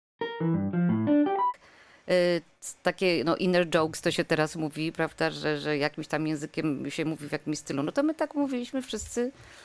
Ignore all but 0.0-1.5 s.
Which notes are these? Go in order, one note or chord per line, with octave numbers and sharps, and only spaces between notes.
A#4
E3
G2
F3
A2
D4
G4
B5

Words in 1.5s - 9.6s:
y, Takie no, inner jokes to się teraz mówi, prawda, że, że jakimś tam językiem się mówi w jakimś stylu. No to my tak mówiliśmy wszyscy.